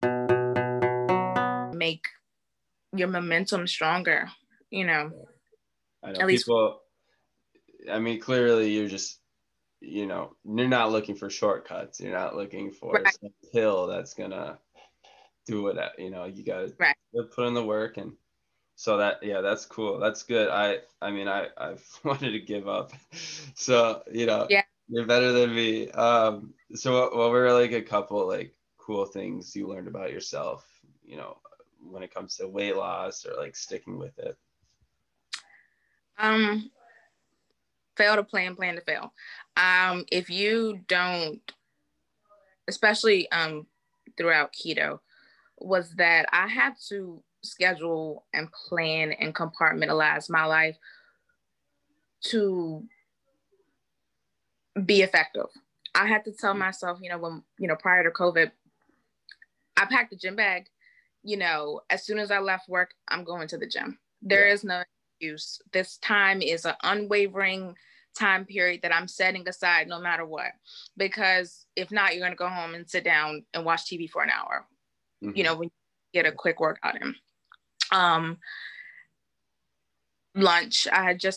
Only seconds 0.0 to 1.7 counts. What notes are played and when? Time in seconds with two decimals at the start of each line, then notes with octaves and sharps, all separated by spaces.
0.03 B2
0.29 B2
0.56 B2
0.82 B2
1.09 F#3
1.36 B3